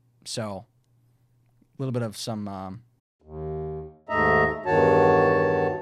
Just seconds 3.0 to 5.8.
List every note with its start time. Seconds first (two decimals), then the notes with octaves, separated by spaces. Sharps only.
3.22 D#2
4.09 D#2 G#2 A3 D#5 E5 A#5
4.66 E2 G2 D#3 F#4 C#5 A5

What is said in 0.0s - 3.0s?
So a little bit of some um,